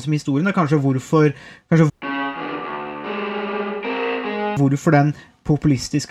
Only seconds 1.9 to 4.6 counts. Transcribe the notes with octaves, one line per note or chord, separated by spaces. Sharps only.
C#3
E2 D3
D2
G3 G#3
C4 A#4
G#3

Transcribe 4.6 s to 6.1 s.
hvorfor den populistiske